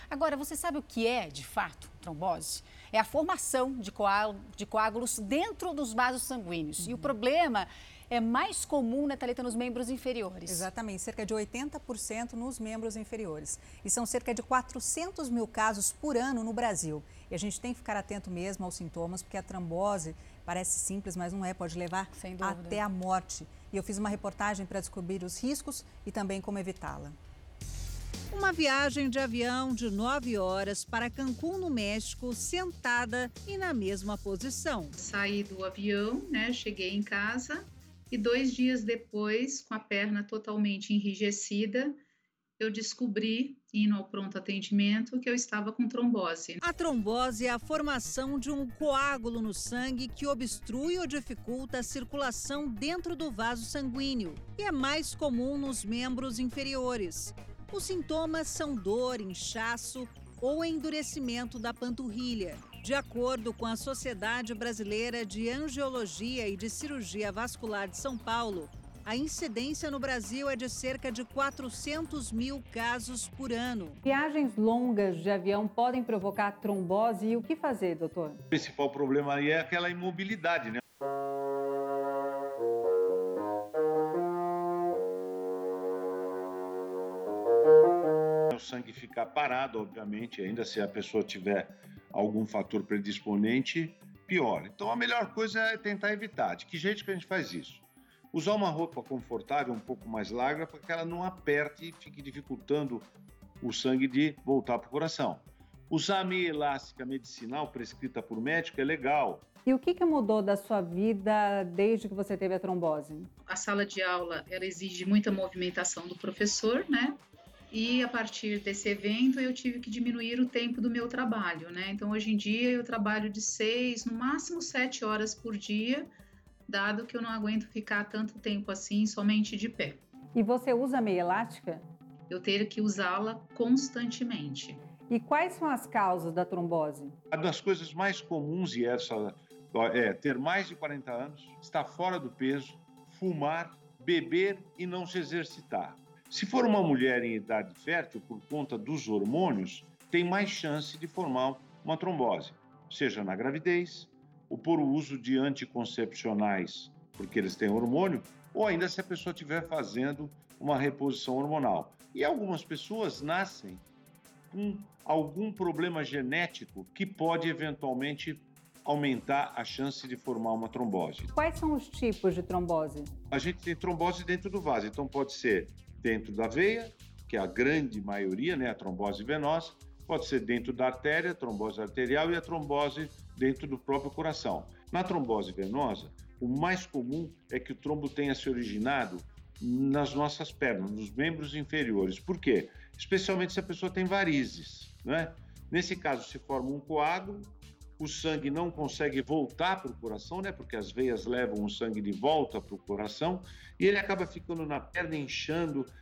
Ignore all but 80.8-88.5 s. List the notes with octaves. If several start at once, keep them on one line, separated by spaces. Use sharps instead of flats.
C#3
A#2
F#2
F#2
G#2
D#3
D#3
F3
F#2
G#2
A#2
D#3
F3
D#3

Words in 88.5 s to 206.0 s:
O sangue ficar parado, obviamente, ainda se a pessoa tiver algum fator predisponente, pior. Então a melhor coisa é tentar evitar. De que jeito que a gente faz isso? Usar uma roupa confortável, um pouco mais larga, para que ela não aperte e fique dificultando o sangue de voltar para o coração. Usar a meia elástica medicinal prescrita por médico é legal. E o que, que mudou da sua vida desde que você teve a trombose? A sala de aula ela exige muita movimentação do professor, né? E a partir desse evento eu tive que diminuir o tempo do meu trabalho, né? Então hoje em dia eu trabalho de seis, no máximo sete horas por dia dado que eu não aguento ficar tanto tempo assim somente de pé. E você usa meia elástica? Eu teria que usá-la constantemente. E quais são as causas da trombose? Uma das coisas mais comuns e essa é ter mais de 40 anos, estar fora do peso, fumar, beber e não se exercitar. Se for uma mulher em idade fértil, por conta dos hormônios, tem mais chance de formar uma trombose, seja na gravidez, ou por o uso de anticoncepcionais, porque eles têm hormônio, ou ainda se a pessoa estiver fazendo uma reposição hormonal. E algumas pessoas nascem com algum problema genético que pode eventualmente aumentar a chance de formar uma trombose. Quais são os tipos de trombose? A gente tem trombose dentro do vaso, então pode ser dentro da veia, que é a grande maioria, né, a trombose venosa, pode ser dentro da artéria, trombose arterial e a trombose dentro do próprio coração. Na trombose venosa, o mais comum é que o trombo tenha se originado nas nossas pernas, nos membros inferiores. Por quê? Especialmente se a pessoa tem varizes, né? Nesse caso, se forma um coágulo, o sangue não consegue voltar para o coração, né? Porque as veias levam o sangue de volta para o coração e ele acaba ficando na perna inchando,